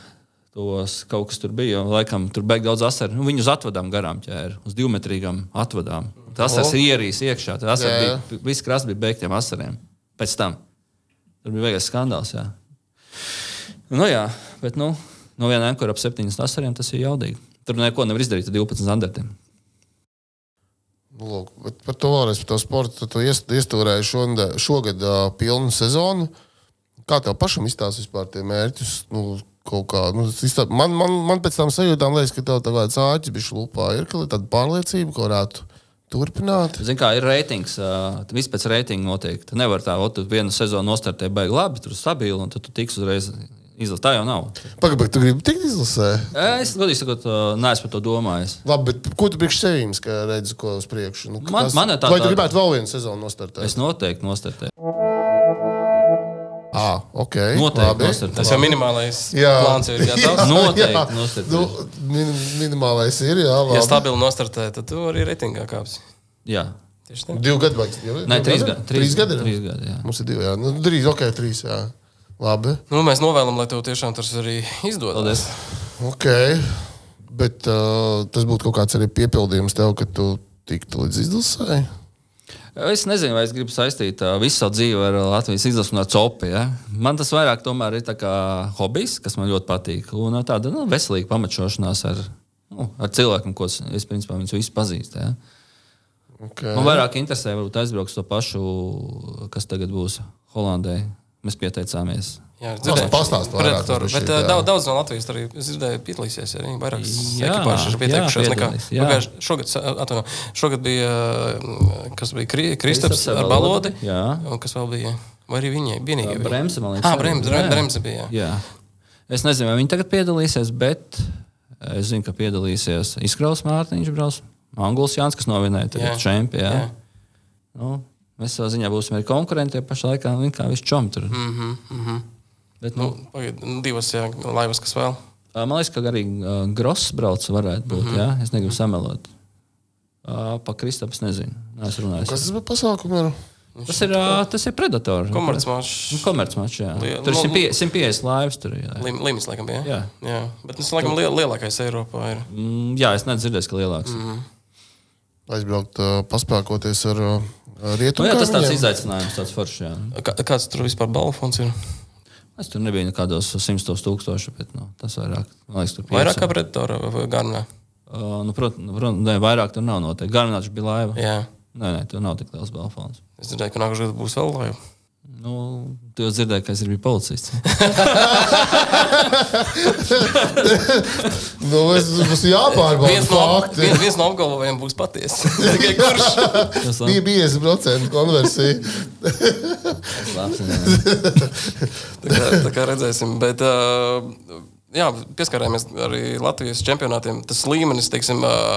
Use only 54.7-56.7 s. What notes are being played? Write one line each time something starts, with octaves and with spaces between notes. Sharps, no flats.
E3
E2 A3
E3
A2
E3
A2 A3
E3
F#2
E3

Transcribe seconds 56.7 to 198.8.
Ah, ok. Noteikti labi. nostartēšu. Tas jau minimālais Jā. plāns ir gatavs. Noteikti Jā. nostartēšu. Nu, min, minimālais ir, jā, labi. Ja stabili nostartē, tad tu arī reitingā kāpsi. Jā. Divi gadi divi trīs gadi. Trīs gadi. Mums ir divi, jā. Nu, drīz, ok, trīs, jā. Labi. Nu, mēs novēlam, lai tev tiešām tas arī izdodas. Ok. Bet uh, tas būtu kaut kāds arī piepildījums tev, ka tu tiktu līdz izlasē. Es nezinu, vai es gribu saistīt uh, visu savu dzīvi ar Latvijas izlasi un ar copu. Ja? Man tas vairāk tomēr ir hobijs, kas man ļoti patīk. Un uh, tāda nu, veselīga pamačošanās ar, nu, ar cilvēkiem, ko es, es principā viņus visus pazīstu. Ja? Okay. Man vairāk interesē, varbūt aizbraukt to pašu, kas tagad būs Holandē. Mēs pieteicāmies. Jā, Pastāst- pastāst vairāk, tas Bet šī, jā. daudz, daudz no Latvijas arī es dzirdēju, piedalīsies arī vairākas Jā, ekipāžas ir pieteikušās. jā, jā. pagājuši- Šogad, atvaino, šogad bija, kas bija Kri- Kristaps ar balodi. jā. Un kas vēl bija? Vai arī viņai? Vienīgie? Bremse, man liekas. Ah. Bremse, Jā. Bremse bija. Jā. Jā. Es nezinu, vai viņi tagad piedalīsies, bet es zinu, ka piedalīsies Izkraus Mārtiņš, brauc, Anguls Jānis, kas novinēja tagad Jā. čempionu. Jā. Nu, mēs savā ziņā būsim arī konkurenti, ja pašā laikā kā viss čom tur. Mm Mhm, -hmm. Bet, nu, Nu, pagaid, nu, divas jā, laivas, kas vēl. man liekas, ka arī uh, Gross brauc varētu būt. Mm -hmm. jā? Es negribu samelot. Uh, pa Kristaps nezinu. Neesmu runājis. Kas tas bija pasākums? Tas ir, uh, tas ir Predators. Komercmačs. Nu, Komercmačs, jā. Lie- Tur ir nu, 150 150 laivas. Tur, jā. Lim, Limis, laikam, bija. Jā. jā. Bet tas, laikam, liel, lielākais Eiropā ir. Mm, jā, es nedzirdēju, ka lielāks. Mm -hmm. Aizbraukt, uh, paspēkoties ar uh, nu, rietumu. jā, tas tāds izaicinājums, tāds foršs. Jā. Kā, kāds tur vispār balfons ir? Es tur nebiju nekādos simtos tūkstošos, bet nu, tas vairāk, man liekas, tur Vairāk kā Predatora vai Garnā? Uh, nu, Protams, prot, ne, vairāk tur nav noteikti. Garnāčs bija laiva. Jā. Nē, nē, tur nav tik liels balfons. Es dzirdēju, ka nākamā gada būs vēl laiva. Nu, tu jau dzirdēji, ka es biju policists. Nu, es, mums ir jāpārbauda Viens no, fakti. viens, viens no apgalvojumiem būs patiesa. Tikai kurš? Tas Bija 50% konversija. labs, tā, kā, tā kā redzēsim. Bet, uh, jā, pieskarāmies arī Latvijas čempionātiem. Tas līmenis, teiksim,